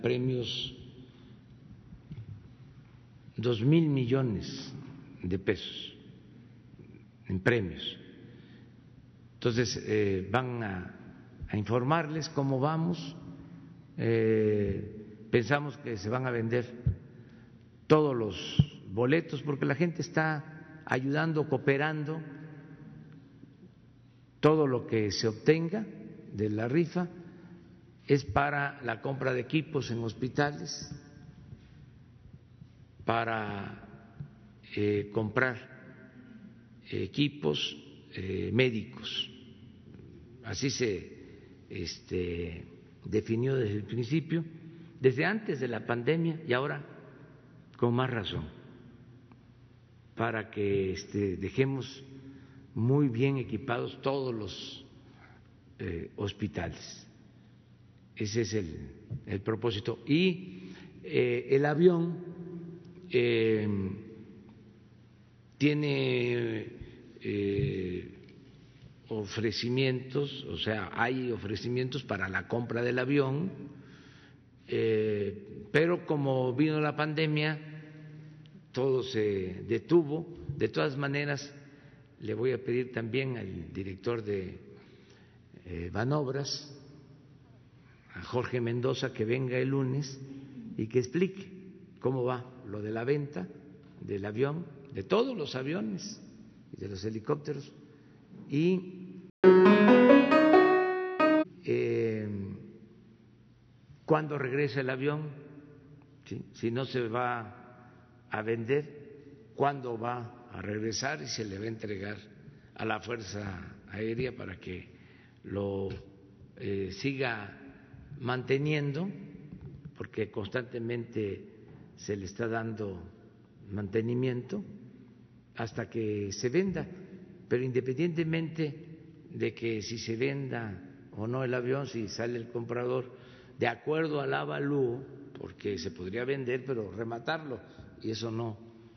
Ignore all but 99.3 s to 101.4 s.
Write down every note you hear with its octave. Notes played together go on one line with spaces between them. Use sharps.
F#3
G#3
B3
C#4
D#4
F#4
D#4